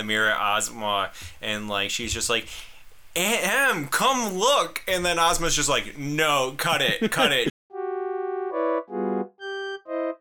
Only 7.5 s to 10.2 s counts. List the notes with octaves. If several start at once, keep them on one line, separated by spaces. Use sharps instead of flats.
F#4 G4
E4 B4 C#5 D5
G3 B3 F4 F#4 G#4
G4 G6
E4 C5 D#5